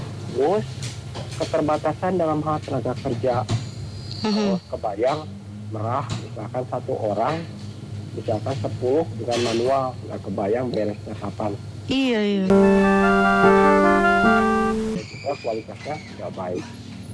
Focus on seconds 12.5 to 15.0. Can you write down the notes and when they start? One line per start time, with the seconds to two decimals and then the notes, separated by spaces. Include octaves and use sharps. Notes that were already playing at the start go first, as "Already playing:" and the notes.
Already playing: G3 A3
12.62 A5
12.82 G4
13.03 F5
13.24 G4
13.43 G3 A4
13.63 D4
13.83 F4
14.03 F5
14.23 A3 G4